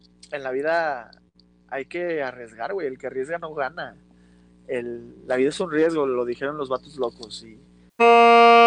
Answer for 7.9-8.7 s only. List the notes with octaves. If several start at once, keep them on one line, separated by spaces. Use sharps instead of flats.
A#3